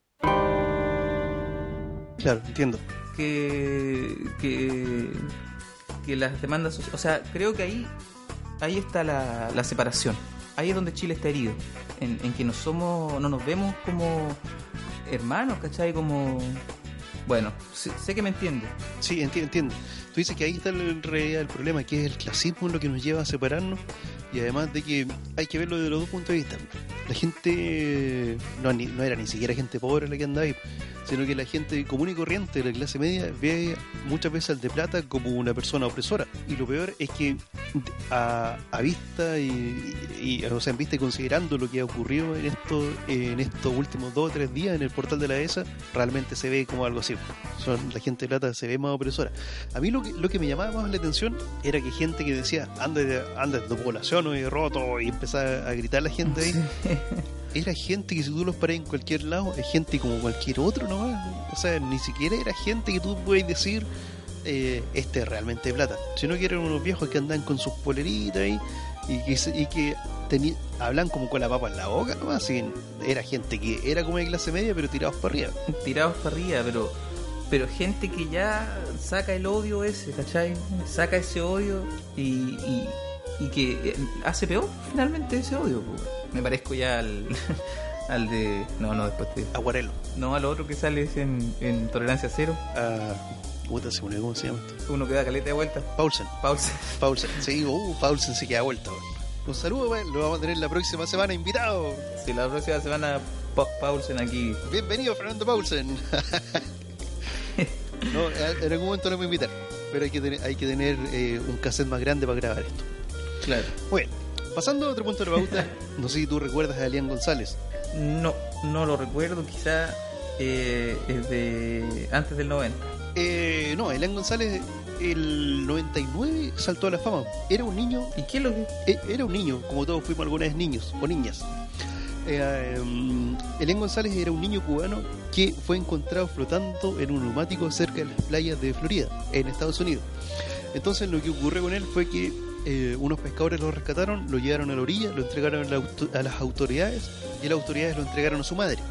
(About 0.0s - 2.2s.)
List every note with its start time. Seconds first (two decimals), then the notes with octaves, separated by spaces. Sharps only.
0.23 F1 D2 D#3 G#3 D4 G4 C5 B5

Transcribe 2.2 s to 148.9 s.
claro entiendo. que que, que las demandas o sea creo que ahí ahí está la, la separación. Ahí es donde Chile está herido en, en, que no somos no nos vemos como hermanos ¿cachai? como bueno sé, sé que me entiende. Sí entiendo, entiendo. Tú dices que ahí está el, el problema que es el clasismo lo que nos lleva a separarnos y además de que hay que verlo desde los dos puntos de vista. La gente no, era ni siquiera gente pobre la que andaba ahí, sino que la gente común y corriente de la clase media ve muchas veces al de plata como una persona opresora. Y lo peor es que a, a vista y, y, o sea, en y considerando lo que ha ocurrido en estos en estos últimos dos o tres días en el portal de la ESA, realmente se ve como algo así. Son, la gente de plata se ve más opresora. A mí lo que, lo que me llamaba más la atención era que gente que decía, anda de, anda de población o roto y empezaba a gritar la gente ahí. era gente que si tú los paras en cualquier lado, es gente como cualquier otro nomás. O sea, ni siquiera era gente que tú puedes decir, eh, este es realmente plata. Sino que eran unos viejos que andan con sus poleritas ahí y que, y que hablan como con la papa en la boca nomás. Y era gente que era como de clase media, pero tirados para arriba. Tirados para arriba, pero pero gente que ya saca el odio ese, ¿cachai? Saca ese odio y, y que hace peor finalmente ese odio. Pues. Me parezco ya al, al de. No, no, después de. Aguarelo. No, al otro que sale en, en Tolerancia Cero. Ah. Puta, se me ¿cómo se llama esto? Uno que da caleta de vuelta. Paulsen. Paulsen. Paulsen. Sí, uh, Paulsen se queda vuelta. Un saludo, bueno, lo vamos a tener la próxima semana invitado. Sí, la próxima semana pa Paulsen aquí. Bienvenido, Fernando Paulsen. no, en algún momento lo vamos a invitar. Pero hay que tener, hay que tener eh, un cassette más grande para grabar esto. Claro. Bueno, pasando a otro punto de la pauta, no sé si tú recuerdas a Elian González. No, no lo recuerdo, quizá eh, es de antes del 90. Eh, no, Elian González el 99 saltó a la fama. Era un niño. ¿Y qué es lo que? Era un niño, como todos fuimos alguna vez niños o niñas. Eh, um, Elian González era un niño cubano que fue encontrado flotando en un neumático cerca de las playas de Florida, en Estados Unidos. Entonces lo que ocurrió con él fue que eh, unos pescadores lo rescataron, lo llevaron a la orilla, lo entregaron a, la auto a, las autoridades y las autoridades lo entregaron a su madre.